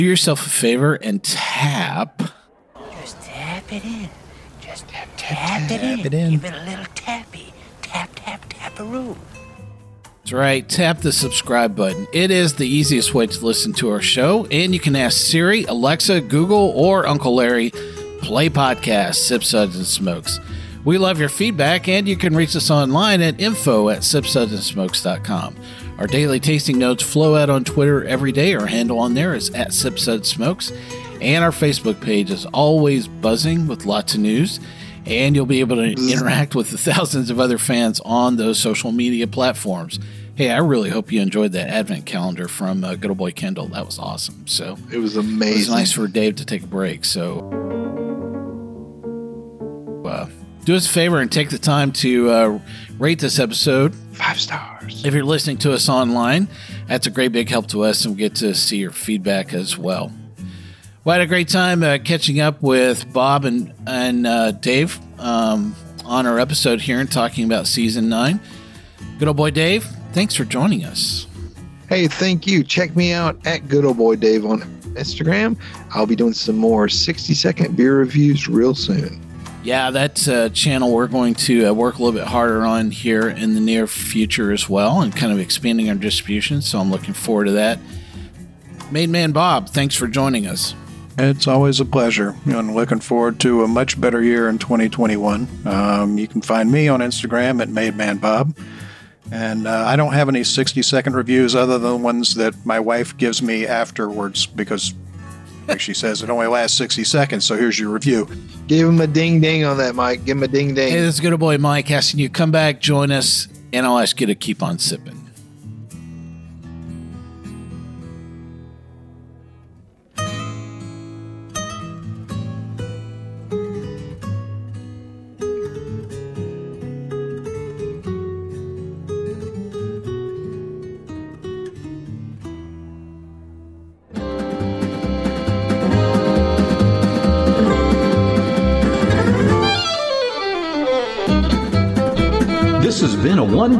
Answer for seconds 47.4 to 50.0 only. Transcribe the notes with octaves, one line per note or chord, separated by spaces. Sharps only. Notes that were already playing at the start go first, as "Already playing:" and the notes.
Already playing: G2
A3 C#4
G3
A#3
C#4
D3
A#3
C#4
G2 A#3
C#4
D2 A#3
D2
D2 A#3
D2
D3 A3
D3 A3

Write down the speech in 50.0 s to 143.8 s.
uh, do us a favor and take the time to uh, rate this episode. five stars If you're listening to us online, that's a great big help to us, and we get to see your feedback as well. We had a great time uh, catching up with Bob and and uh, Dave um, on our episode here and talking about season nine. Good old boy Dave, thanks for joining us. Hey thank you check me out at good old boy dave on Instagram. I'll be doing some more 60 second beer reviews real soon. Yeah, that's a channel we're going to uh, work a little bit harder on here in the near future as well and kind of expanding our distribution. So I'm looking forward to that. Made Man Bob, thanks for joining us. It's always a pleasure. And looking forward to a much better year in 2021. Um, you can find me on Instagram at MadeManBob. And uh, I don't have any 60 second reviews other than ones that my wife gives me afterwards because, like she says, it only lasts 60 seconds. So here's your review. Give him a ding ding on that, Mike. Give him a ding ding. Hey, this is good old boy Mike asking you come back, join us, and I'll ask you to keep on sipping.